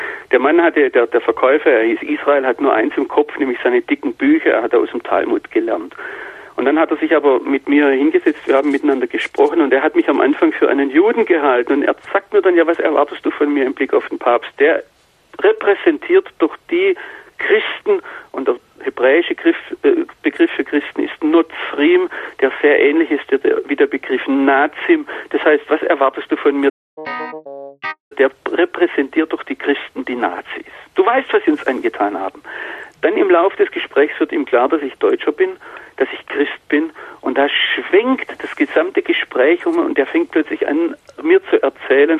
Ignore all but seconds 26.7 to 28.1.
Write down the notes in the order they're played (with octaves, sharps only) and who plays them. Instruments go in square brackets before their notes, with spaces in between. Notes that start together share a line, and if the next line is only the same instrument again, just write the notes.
[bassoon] D#3
[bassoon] C#3 [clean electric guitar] B3 D#4
[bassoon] D#3
D#3
C#3
[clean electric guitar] D#4 G4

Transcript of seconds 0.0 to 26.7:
Der Mann hatte, der, der Verkäufer, er hieß Israel, hat nur eins im Kopf, nämlich seine dicken Bücher, er hat aus dem Talmud gelernt. Und dann hat er sich aber mit mir hingesetzt, wir haben miteinander gesprochen und er hat mich am Anfang für einen Juden gehalten und er sagt mir dann, ja, was erwartest du von mir im Blick auf den Papst? Der repräsentiert doch die Christen und der hebräische Begriff, äh, Begriff für Christen ist Nozrim, der sehr ähnlich ist wie der Begriff Nazim. Das heißt, was erwartest du von mir?